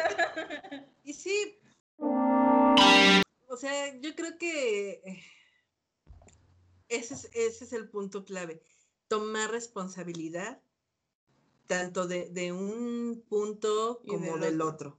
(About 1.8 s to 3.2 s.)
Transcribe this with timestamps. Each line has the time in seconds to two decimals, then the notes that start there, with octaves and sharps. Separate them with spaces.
2.02 A#3 C4 D4
2.78 G4 B5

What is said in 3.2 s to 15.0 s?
o sea, yo creo que eh, ese es, ese es el punto clave. Tomar responsabilidad tanto de, de un punto como del, otro.